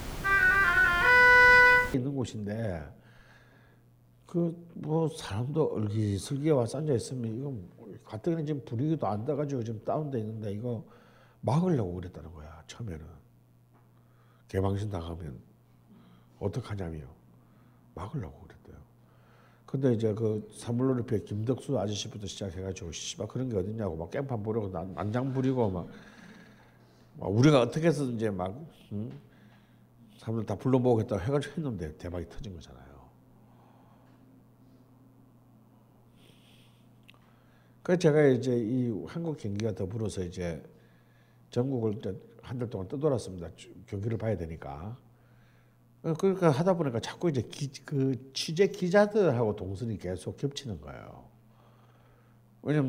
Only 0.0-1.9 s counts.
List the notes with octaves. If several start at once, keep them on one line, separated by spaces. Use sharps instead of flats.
G4
F#4
G4
F4
F#4
F4
B4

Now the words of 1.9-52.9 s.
있는 곳인데 그뭐 사람도 얼기설기에 와서 앉아 있으면 이거 가뜩이나 지금 분위기도 안 돼가지고 지금 다운돼 있는데 이거 막으려고 그랬다는 거야 처음에는 개방신 당하면 어떡하냐며 막으려고 그랬대요. 근데 이제 그 사물놀이패 김덕수 아저씨부터 시작해가지고 씨발 그런 게 어딨냐고 막 깽판 부리고 난- 난장 부리고 막, 막 우리가 어떻게 해서든지 막 응? 사람들 다 불러 모으겠다고 해가지고 했는데 대박이 터진 거잖아요. 그래서 제가 이제 이 한국 경기가 더불어서 이제 전국을 한달 동안 떠돌았습니다. 경기를 봐야 되니까. 그러니까 하다 보니까 자꾸 이제 기, 그 취재 기자들하고 동선이 계속 겹치는 거예요. 왜냐면